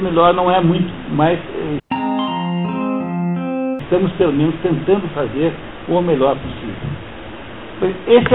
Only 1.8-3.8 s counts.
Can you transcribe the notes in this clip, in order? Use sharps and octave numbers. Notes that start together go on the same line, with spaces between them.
G#3 C4 A#5
C6
F3 A#5
G#3 C4
F3
C4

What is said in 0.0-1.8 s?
melhor não é muito, mas eh,